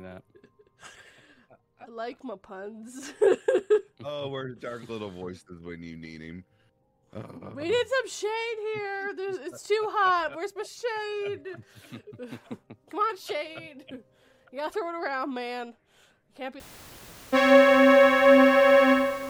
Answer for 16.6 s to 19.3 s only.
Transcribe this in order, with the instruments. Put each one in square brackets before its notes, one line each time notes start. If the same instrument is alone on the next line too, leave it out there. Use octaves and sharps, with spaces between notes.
[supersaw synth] C4 C#5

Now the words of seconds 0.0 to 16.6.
that. I like my puns. oh, we're dark little voices when you need him. Oh. we need some shade here. There's, it's too hot. Where's my shade? Come on, shade. You gotta throw it around, man. You can't be